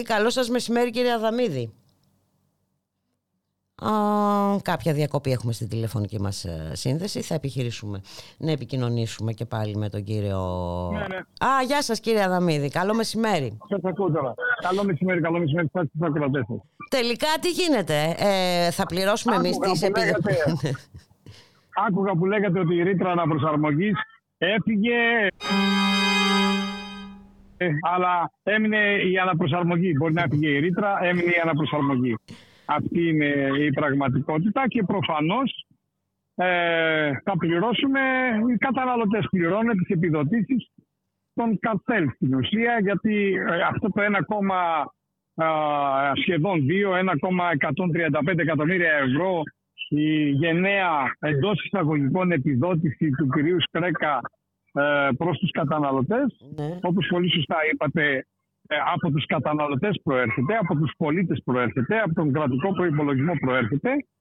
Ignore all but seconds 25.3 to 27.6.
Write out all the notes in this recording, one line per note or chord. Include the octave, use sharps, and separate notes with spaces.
G3 G#4 D#6 G6